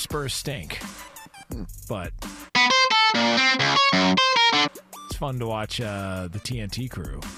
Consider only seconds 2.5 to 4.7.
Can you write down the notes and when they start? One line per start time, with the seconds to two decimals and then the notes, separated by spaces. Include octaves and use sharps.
2.56 B3
2.71 C5
2.91 A4
3.15 A#2
3.37 C4
3.60 C#2
3.76 C#5
3.93 F#2
4.18 C5
4.37 A#4
4.53 D3